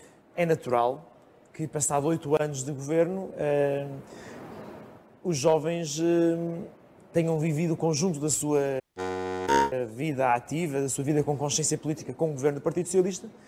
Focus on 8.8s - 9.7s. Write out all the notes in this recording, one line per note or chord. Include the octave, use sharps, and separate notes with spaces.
F#2
C#2 A#5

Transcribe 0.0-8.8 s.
é natural que, passado oito anos de governo, os jovens tenham vivido o conjunto da sua